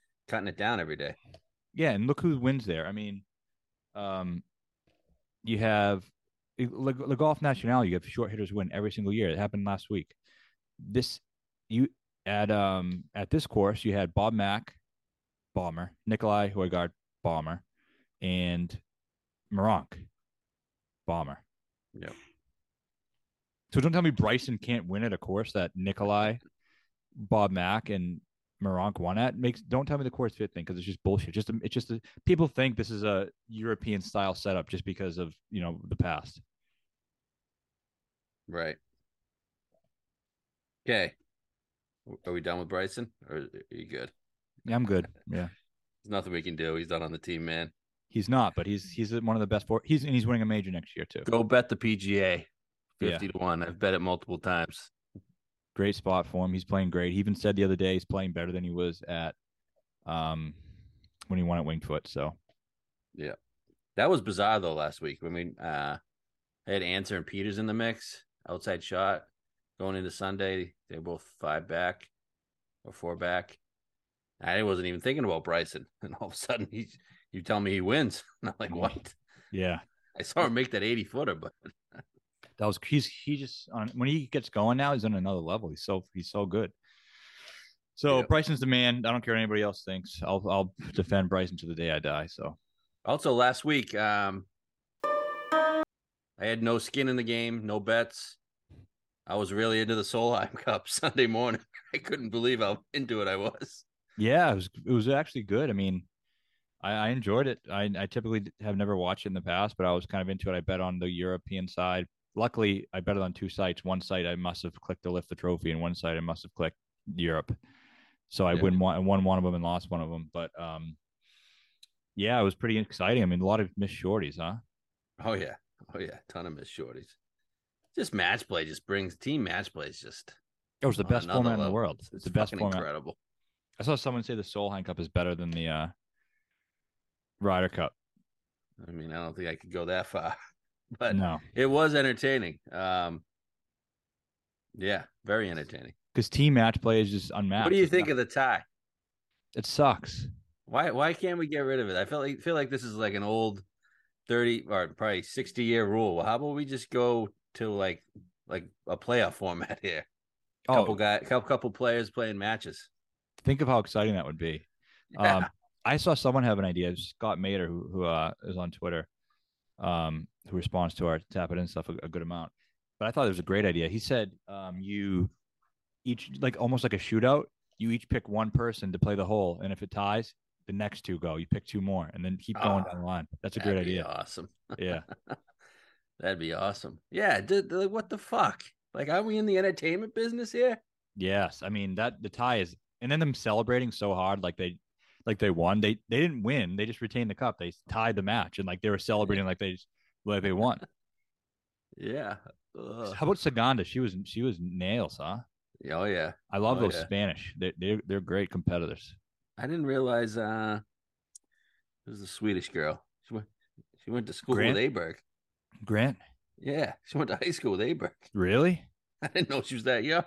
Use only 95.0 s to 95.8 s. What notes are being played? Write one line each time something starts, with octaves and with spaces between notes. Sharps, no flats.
D5
D#4